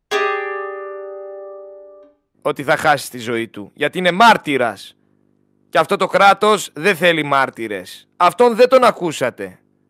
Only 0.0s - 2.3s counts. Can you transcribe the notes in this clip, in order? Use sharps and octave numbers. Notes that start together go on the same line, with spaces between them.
D4 G4 G#4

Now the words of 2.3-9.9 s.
ότι θα χάσει τη ζωή του, γιατί είναι μάρτυρας. Και αυτό το κράτος δεν θέλει μάρτυρες. Αυτόν δεν τον ακούσατε.